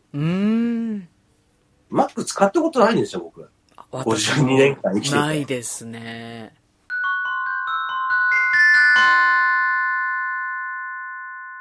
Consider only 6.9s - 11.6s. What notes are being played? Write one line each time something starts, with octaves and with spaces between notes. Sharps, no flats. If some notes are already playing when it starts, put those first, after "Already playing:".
Already playing: F#6
C#6
C6
G6
E6
C6
F#6
C7
A6
F#6
C6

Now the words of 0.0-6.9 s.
えうーん。Mac 使ったことないんですよ、僕。私も52年間生きててないですね。